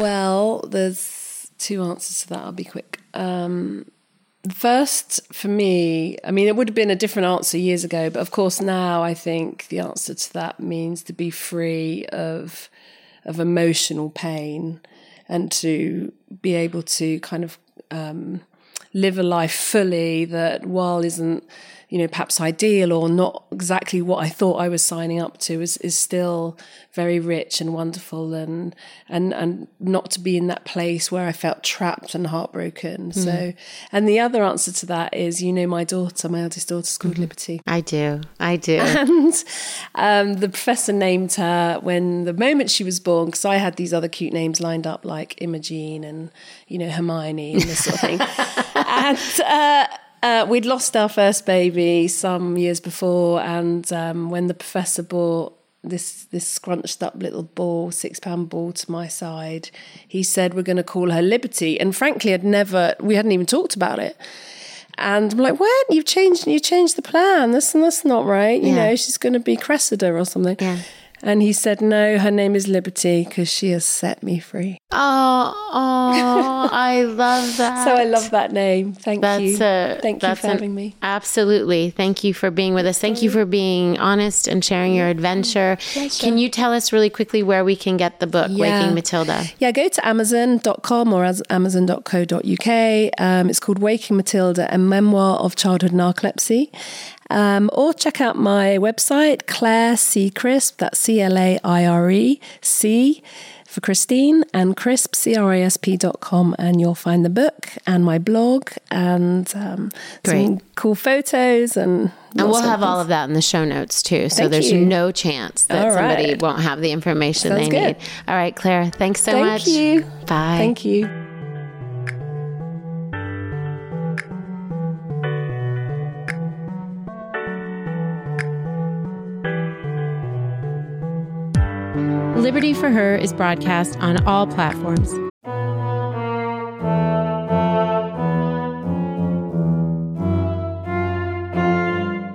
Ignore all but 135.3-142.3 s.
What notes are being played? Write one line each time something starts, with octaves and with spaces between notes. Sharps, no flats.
A#2 B3
B3
A#3
E2 A3
F2 A3
E2 B3
F2 C#4
F2
E2
F#2 E4
F#2 F4
F2 F4
G2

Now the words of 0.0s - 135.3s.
Well, there's two answers to that. I'll be quick. Um, first, for me, I mean, it would have been a different answer years ago, but of course, now I think the answer to that means to be free of of emotional pain and to be able to kind of um, live a life fully that while isn't you know perhaps ideal or not exactly what I thought I was signing up to is is still very rich and wonderful and and and not to be in that place where I felt trapped and heartbroken so and the other answer to that is you know my daughter my eldest daughter's called Liberty I do. I do. and um, the professor named her when the moment she was born because I had these other cute names lined up like Imogene and you know Hermione and this sort of thing. and uh, uh, we'd lost our first baby some years before, and um, when the professor brought this this scrunched up little ball, six pound ball to my side, he said we're going to call her Liberty. And frankly, I'd never we hadn't even talked about it. And I'm like, what? You've changed. You changed the plan. This and that's not right. You Yeah. know, she's going to be Cressida or something. Yeah. And he said, no, her name is Liberty because she has set me free. Oh, oh, I love that. So I love that name. Thank That's you. a, Thank you for an- having me. Absolutely. Thank you for being with us. Thank you for being honest and sharing your adventure. Can you tell us really quickly where we can get the book, Yeah. Waking Matilda? Yeah, go to amazon.com or amazon.co.uk. Um, it's called Waking Matilda, a memoir of childhood narcolepsy. Um, or check out my website, Claire C. Crisp, that's C L A I R E C for Christine, and crisp, C R I S P dot com, and you'll find the book and my blog and um, some cool photos. And, And we'll have all of that in the show notes too. So Thank there's you. no chance that All somebody won't have the information Sounds they good. need. All right, Claire, thanks so Thank much. Thank you. Bye. Thank you. Liberty for Her is broadcast on all platforms